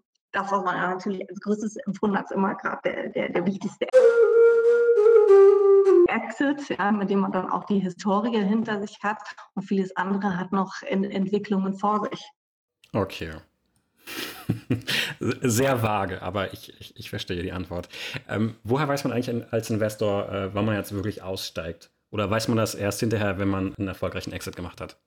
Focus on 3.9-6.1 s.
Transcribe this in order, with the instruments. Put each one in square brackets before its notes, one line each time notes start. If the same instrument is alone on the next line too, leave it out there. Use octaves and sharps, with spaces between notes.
[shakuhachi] C5
A#4
G#4
A#4
A#4
G#4
A#4
G#4
G4
G#4
G4
G4
F4